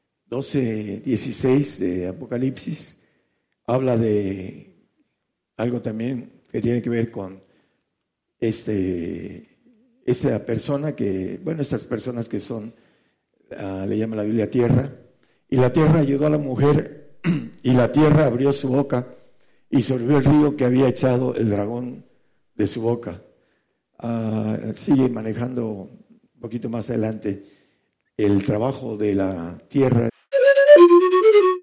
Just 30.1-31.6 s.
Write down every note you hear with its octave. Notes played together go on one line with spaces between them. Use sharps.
C#5
B4
C#5
C#5
D5
F4
F4
F#4
F#4
A4
G#4
F#4